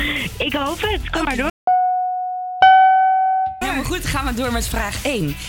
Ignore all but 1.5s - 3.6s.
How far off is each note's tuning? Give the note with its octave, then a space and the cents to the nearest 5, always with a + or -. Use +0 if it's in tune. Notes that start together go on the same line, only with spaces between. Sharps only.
F#5 -15
F#5 +40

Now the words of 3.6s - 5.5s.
Ja, maar goed, dan gaan we door met vraag 1.